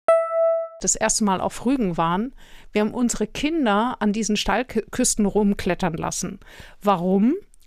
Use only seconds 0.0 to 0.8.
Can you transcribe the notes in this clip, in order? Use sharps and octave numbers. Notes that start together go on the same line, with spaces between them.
E5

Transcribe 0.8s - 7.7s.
das erste Mal auf Rügen waren. Wir haben unsere Kinder an diesen Steilküsten rumklettern lassen. Warum?